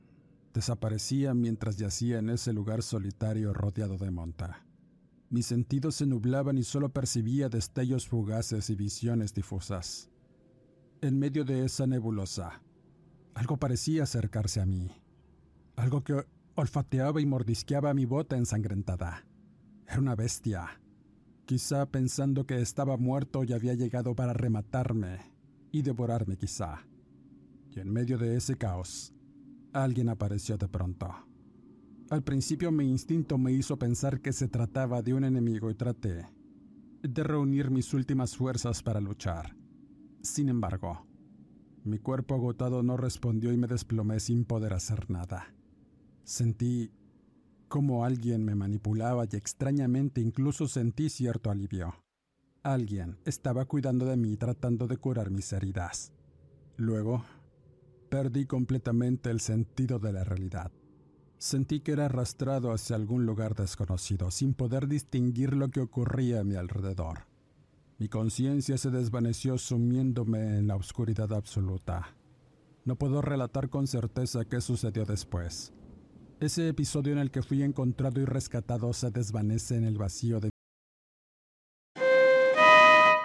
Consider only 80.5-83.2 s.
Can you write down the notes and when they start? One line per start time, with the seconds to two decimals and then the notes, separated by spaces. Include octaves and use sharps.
81.99 C5
82.56 D#5 B5